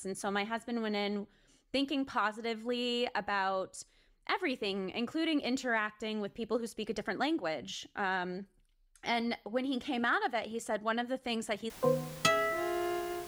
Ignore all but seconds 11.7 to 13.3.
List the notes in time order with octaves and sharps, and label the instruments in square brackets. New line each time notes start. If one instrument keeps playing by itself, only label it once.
[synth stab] D#3 B3 C5
[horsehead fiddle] G#4 [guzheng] E5
[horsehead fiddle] F4 G#4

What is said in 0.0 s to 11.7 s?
And so my husband went in thinking positively about everything, including interacting with people who speak a different language. Um, and when he came out of it, he said one of the things that he